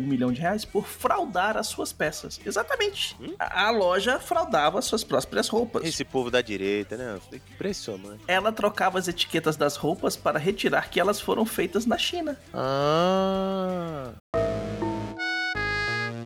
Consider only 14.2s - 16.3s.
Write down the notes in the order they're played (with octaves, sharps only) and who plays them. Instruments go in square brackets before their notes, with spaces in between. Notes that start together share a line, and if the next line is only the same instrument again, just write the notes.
[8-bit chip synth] A1 G#2 [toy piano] A4 A#4 E5
[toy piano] E4
[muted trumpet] F#5
[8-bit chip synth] G#1 [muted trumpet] G#4
[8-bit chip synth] A#2